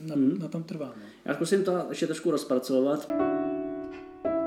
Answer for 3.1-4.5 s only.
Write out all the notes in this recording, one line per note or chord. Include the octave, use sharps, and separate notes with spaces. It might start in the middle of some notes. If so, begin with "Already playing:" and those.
Already playing: D4 E4
F#4
E4